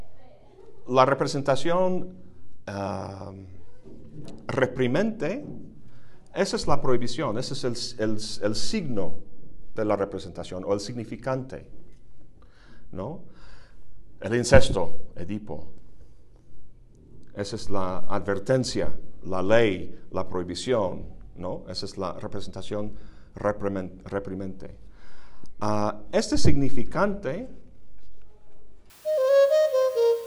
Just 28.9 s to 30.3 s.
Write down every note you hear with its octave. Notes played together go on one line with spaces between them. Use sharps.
D#5
C5
C#5
D#5
C5
A#4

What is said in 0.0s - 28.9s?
la representación reprimente, esa es la prohibición, ese es el, el, signo de la representación o el significante, ¿no? El incesto, Edipo. Esa es la advertencia, la ley, la prohibición, ¿no? Esa es la representación reprimente. Uh, este significante